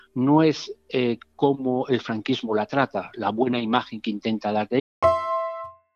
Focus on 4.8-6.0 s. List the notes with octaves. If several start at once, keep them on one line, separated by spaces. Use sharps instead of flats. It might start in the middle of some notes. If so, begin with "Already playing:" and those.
E5 C6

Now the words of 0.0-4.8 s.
no es eh, cómo el franquismo la trata, la buena imagen que intenta dar de